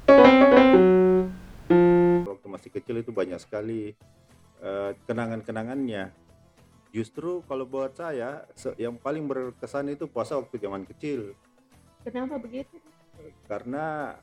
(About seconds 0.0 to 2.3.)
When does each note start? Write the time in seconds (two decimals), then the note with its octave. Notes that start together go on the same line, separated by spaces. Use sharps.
0.08 C#4
0.18 B3
0.24 C4
0.41 C#4
0.51 B3
0.56 C4
0.73 F#3
1.70 F3